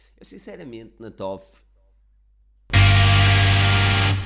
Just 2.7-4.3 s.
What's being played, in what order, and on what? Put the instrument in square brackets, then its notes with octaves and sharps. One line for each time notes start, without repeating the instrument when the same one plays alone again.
[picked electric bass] G1 [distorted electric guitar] G2 A#3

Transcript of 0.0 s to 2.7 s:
Eu sinceramente, na TOF,